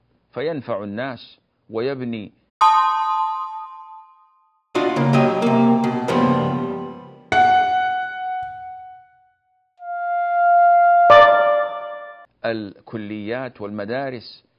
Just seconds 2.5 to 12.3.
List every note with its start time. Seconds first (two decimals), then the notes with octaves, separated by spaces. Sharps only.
2.61 A5 C6 D#6
4.75 D4 F4 F#4 D#5
4.96 C#3 A#3
5.13 F#3 G4 D#5
5.42 C3 A#3
5.84 B2
6.08 C#2 G2 F3 G3 A#3 B3
7.32 F#5
9.80 F5
11.10 D5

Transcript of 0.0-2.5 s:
فينفع الناس ويبني